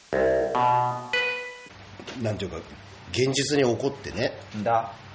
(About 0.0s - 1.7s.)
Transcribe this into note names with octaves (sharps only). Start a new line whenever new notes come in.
C2
B2
B4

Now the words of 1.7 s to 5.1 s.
なんていうか現実に起こってねだ。